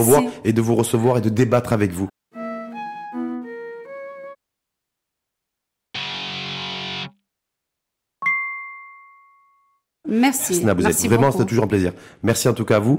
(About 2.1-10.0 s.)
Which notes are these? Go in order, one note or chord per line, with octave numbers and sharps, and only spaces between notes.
A#3 E5
G#5
B3 E4
A#4
C#5
F#2 C#3
C#6 C7